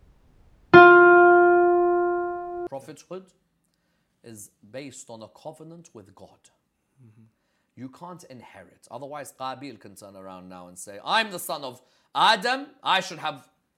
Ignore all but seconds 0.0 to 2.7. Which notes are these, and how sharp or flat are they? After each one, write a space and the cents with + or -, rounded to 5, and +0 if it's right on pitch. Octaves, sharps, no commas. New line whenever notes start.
F4 +10